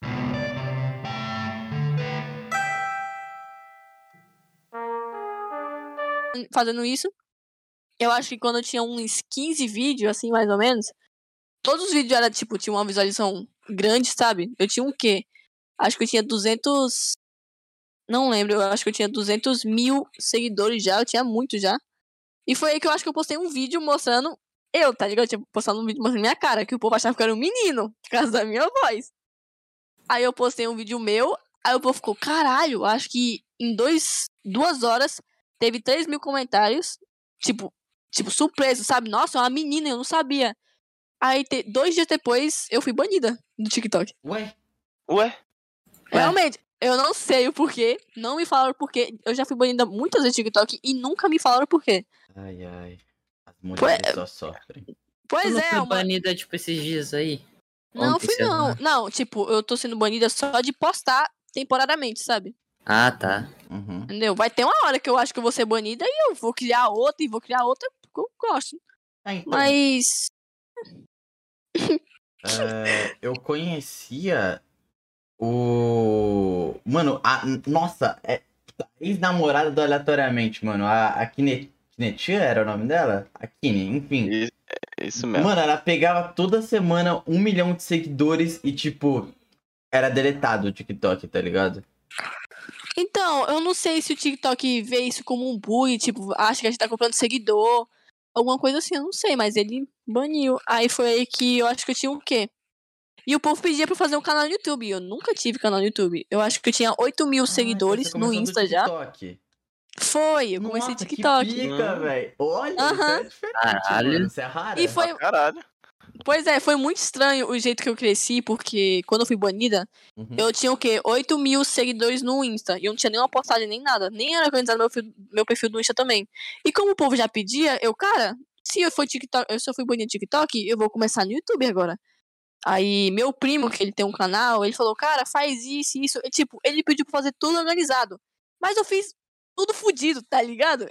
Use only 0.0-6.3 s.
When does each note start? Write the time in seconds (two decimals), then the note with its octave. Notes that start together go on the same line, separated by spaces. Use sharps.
0.03 C#2 B2
0.34 D5
0.56 C3
1.05 A3 G5
1.71 D3
1.98 A3 B4
2.52 E5 G5
4.73 A#3
5.13 G#4
5.51 D4
5.98 D5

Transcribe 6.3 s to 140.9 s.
fazendo isso. Eu acho que quando eu tinha uns 15 vídeos, assim, mais ou menos, Todos os vídeos era tipo, tinha uma visualização grande, sabe? Eu tinha um quê? Acho que eu tinha 200. Não lembro, eu acho que eu tinha 200 mil seguidores já, eu tinha muito já. E foi aí que eu acho que eu postei um vídeo mostrando eu, tá ligado? Eu tinha postado um vídeo mostrando minha cara, que o povo achava que era um menino, por causa da minha voz. Aí eu postei um vídeo meu, aí o povo ficou, caralho, acho que em dois, duas horas teve 3 mil comentários, tipo, tipo, surpreso, sabe? Nossa, é uma menina, eu não sabia. Aí, te- dois dias depois, eu fui banida do TikTok. Ué? Ué? Realmente, eu não sei o porquê, não me falaram o porquê. Eu já fui banida muitas vezes do TikTok e nunca me falaram o porquê. Ai, ai. As mulheres só sofrem. Tu Pois não é, foi uma... banida, tipo, esses dias aí? não Ontem, fui não. Não, tipo, eu tô sendo banida só de postar temporariamente, sabe? Ah, tá. Uhum. Entendeu? Vai ter uma hora que eu acho que eu vou ser banida e eu vou criar outra e vou criar outra porque eu gosto. Ah, então, Mas. é, eu conhecia o. Mano, a. Nossa, é. Ex-namorada do Aleatoriamente, mano. A, a Kine... Kinetia era o nome dela? A Kine, enfim. I- é Isso mesmo. Mano, ela pegava toda semana um milhão de seguidores e, tipo, era deletado o TikTok, tá ligado? Então, eu não sei se o TikTok vê isso como um bug, tipo, acha que a gente tá comprando seguidor, alguma coisa assim, eu não sei, mas ele baniu. Aí foi aí que eu acho que eu tinha o quê? E o povo pedia pra eu fazer um canal no YouTube. Eu nunca tive canal no YouTube. Eu acho que eu tinha 8 mil Ah, seguidores então no começou do Insta já. TikTok. Foi, eu comecei Nossa, TikTok. Que pica, velho. Olha, isso Aham. é diferente, Caralho. mano. Isso é raro. E foi, Caralho. Pois é, foi muito estranho o jeito que eu cresci, porque quando eu fui banida, Uhum. eu tinha o quê? 8 mil seguidores no Insta. E eu não tinha nenhuma postagem nem nada. Nem era organizado meu, fio- meu perfil do Insta também. E como o povo já pedia, eu, cara, se eu for TikTok, se eu fui banida no TikTok, eu vou começar no YouTube agora. Aí, meu primo, que ele tem um canal, ele falou, cara, faz isso, isso. E, tipo, ele pediu pra fazer tudo organizado. Mas eu fiz tudo fudido, tá ligado?